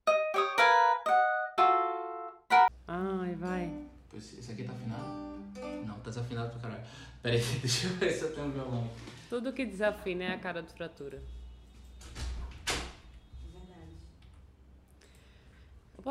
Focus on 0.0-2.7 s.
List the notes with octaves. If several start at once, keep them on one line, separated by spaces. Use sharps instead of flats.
D#5
G4 C#5 D#6
A#4 B4 F5 G#5
D#5 F#5
F4 F#4 A4
A#4 F#5 B5